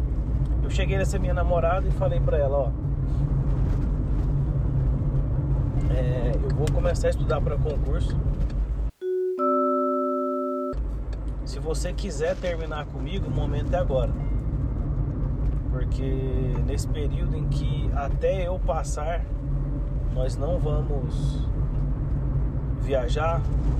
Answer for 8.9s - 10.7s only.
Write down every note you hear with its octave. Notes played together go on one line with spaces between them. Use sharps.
F#4
C4 F#4 D5 E6